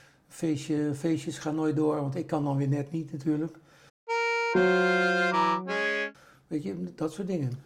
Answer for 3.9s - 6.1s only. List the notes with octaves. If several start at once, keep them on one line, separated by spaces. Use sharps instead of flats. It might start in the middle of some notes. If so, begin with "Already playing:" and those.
A#4
F#3 F4 C5
E3 A#5 D6
G#3 C#4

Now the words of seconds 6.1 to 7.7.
Weet je, dat soort dingen.